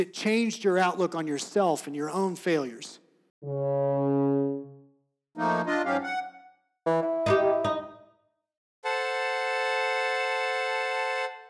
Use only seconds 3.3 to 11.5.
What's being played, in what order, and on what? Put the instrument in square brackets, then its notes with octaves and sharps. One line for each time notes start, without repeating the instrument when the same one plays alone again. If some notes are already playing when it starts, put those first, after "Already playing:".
[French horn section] C#3
[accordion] F3 A3 A#3 D#4
D4 F4 D#5
G#2 F#3 C#4 G4 F5
F#5
[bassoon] E3
E4
[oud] D#4 F4 G4
D#4
[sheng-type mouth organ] A4 C5 F#5 A5